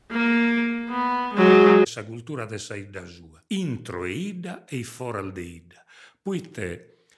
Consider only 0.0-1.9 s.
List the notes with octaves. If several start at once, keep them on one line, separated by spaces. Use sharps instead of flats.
A#3
B3
F#3 G#3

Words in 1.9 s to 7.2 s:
sa cultura de saida sua. Intro e ida e foral de ida. Puite,